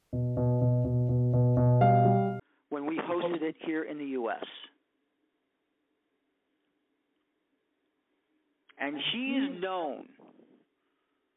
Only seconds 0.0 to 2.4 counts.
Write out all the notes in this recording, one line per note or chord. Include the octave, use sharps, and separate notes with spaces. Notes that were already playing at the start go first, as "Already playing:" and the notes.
B2
B2
B2
B2
B2
B2
B2
G3 F5
G3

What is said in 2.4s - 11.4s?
when we hosted it here in the U.S. And he is known